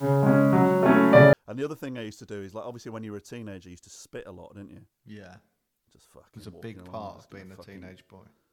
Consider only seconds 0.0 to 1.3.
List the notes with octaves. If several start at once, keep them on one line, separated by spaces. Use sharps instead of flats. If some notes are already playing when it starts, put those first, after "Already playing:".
Already playing: C#3
G#3 C#4
F#3
A3 C#4 E4
C#3 D5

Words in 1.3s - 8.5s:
And the other thing I used to do is like, obviously, when you were a teenager, you used to spit a lot, didn't you? Yeah. Just fucking. It's a big part of being a fucking- teenage boy.